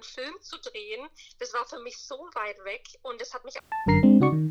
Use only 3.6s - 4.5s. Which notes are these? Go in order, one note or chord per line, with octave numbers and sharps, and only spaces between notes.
A5
G1 F#2 D3 A#4 A#5 C7
G#3 C4 D4
C#3 D#4 F#4 D5 C#6
D#3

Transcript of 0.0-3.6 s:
Film zu drehen. Das war für mich so weit weg und das hat mich